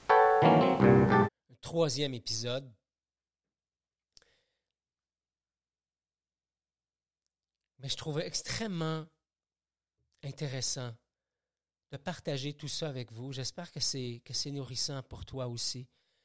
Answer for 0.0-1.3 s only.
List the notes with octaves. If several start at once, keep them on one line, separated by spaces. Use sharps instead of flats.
A4 B4 C#5 F#5 G5
D#3 E3 F#3 A#3 C#4
F#3 C4
C2 G2 A#2
B1 G#2 G4 A5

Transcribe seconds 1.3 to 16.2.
un troisième épisode Mais je trouvais extrêmement intéressant de partager tout ça avec vous. J'espère que c'est que c'est nourrissant pour toi aussi.